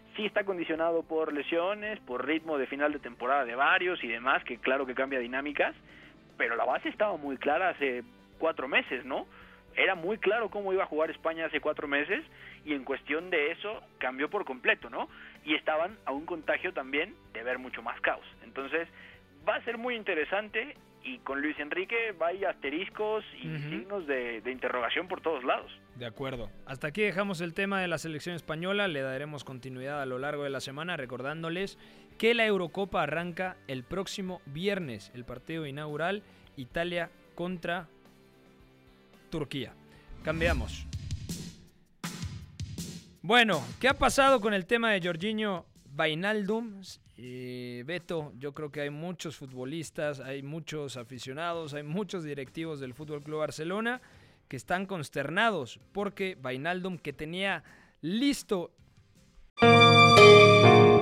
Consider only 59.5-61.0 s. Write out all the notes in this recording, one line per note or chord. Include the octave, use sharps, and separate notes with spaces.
A2 D#3 A#3 C5 D6
A2 D3 F#3 G#4 D#5
A#2 F4 F#4